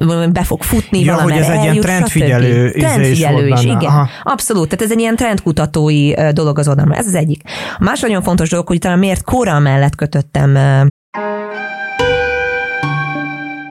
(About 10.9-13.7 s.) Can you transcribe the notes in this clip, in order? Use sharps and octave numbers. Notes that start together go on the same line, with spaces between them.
G#3 G#5 A#5 C6
G5
G1 D2 B4
D3 C#6
D4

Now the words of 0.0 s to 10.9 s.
be fog futni, ja, hogy ez egy ilyen trendfigyelő, trendfigyelő is, is igen. Aha. Abszolút, tehát ez egy ilyen trendkutatói dolog az oldalon. Ez az egyik. A másik nagyon fontos dolog, hogy talán miért kóra mellett kötöttem